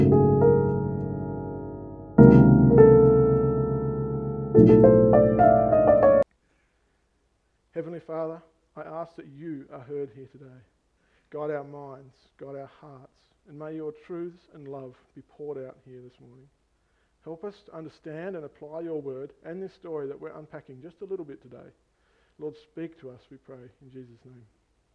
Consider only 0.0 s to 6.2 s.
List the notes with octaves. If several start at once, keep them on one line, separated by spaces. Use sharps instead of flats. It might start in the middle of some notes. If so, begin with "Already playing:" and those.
Already playing: G#1 F#2 C#3 F#3 A3
G#4
A#4
C#2 C3 D#3 F#3 A#3 A#4
A#4
A4
B1 A2 F3 A4
A4
C5
D5
F5
E5
D#5
D5
C#5